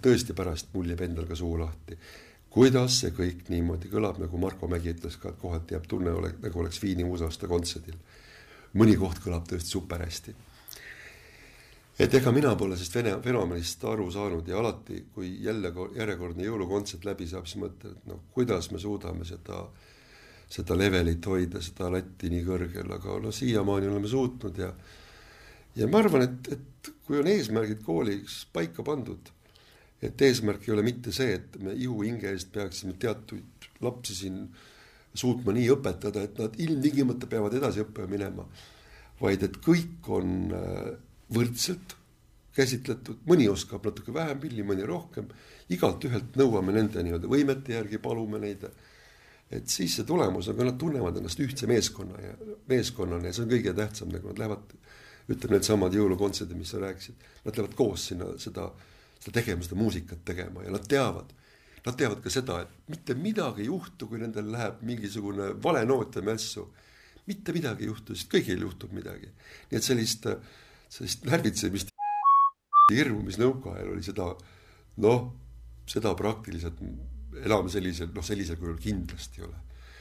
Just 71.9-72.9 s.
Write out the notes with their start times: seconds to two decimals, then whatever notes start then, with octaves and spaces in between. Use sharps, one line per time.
71.99 G#5
72.24 C#6
72.73 D6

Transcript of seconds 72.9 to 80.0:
ja hirmu, mis nõukaajal oli, seda noh, seda praktiliselt enam sellisel, noh, sellisel kujul kindlasti ei ole